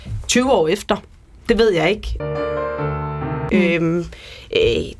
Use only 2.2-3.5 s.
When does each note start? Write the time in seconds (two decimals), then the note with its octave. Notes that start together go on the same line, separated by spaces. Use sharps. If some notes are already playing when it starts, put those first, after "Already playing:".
Already playing: D2 A#4 D5
2.35 D3 D5
2.57 C5
2.78 D2 A4
3.21 C3 D#3